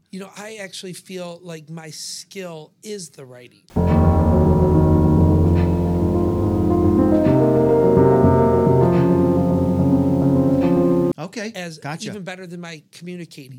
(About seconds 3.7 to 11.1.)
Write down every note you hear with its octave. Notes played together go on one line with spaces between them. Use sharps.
F1
D#2
D#2
D#2
F#3
F1
F#3
D#3
D#2
F#3
F1
F1
F3
F4
F4
F3
G#2
F4
G#2
G#2
F3
F4
G#2
C4
D#4
C3
A#3
A#3
A#3
F#3
C3
A#3
C3
A#3
F#3
C3
F3
C#3
F#2
C4
F3
F#2
F#2
C#3
C4
F3
C#3
C4
C#3
F3
F3